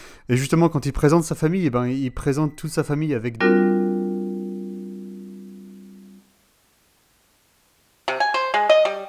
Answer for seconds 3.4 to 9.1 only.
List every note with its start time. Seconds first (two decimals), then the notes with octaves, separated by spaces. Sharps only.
3.41 G3 C4 D4 F4 F#4 A#4
8.08 C3
8.20 G#5
8.34 C5
8.54 G#3
8.69 D#5
8.85 G3